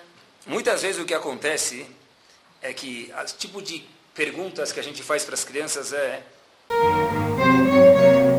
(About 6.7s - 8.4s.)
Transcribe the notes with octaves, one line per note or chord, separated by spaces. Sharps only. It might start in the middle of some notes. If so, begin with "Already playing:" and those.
Already playing: A#4
F#2 D#3 A#3
G#2 D#3 A#3
C3 F#3 C4 C5
G#2 F#3 C4 C#5
C3 F#3 A#3 C#5